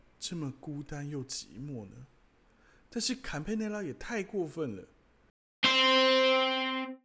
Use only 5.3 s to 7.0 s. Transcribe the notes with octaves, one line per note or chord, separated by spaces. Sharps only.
C4 C5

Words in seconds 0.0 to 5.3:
这么孤单又寂寞呢？但是坎佩内拉也太过分了。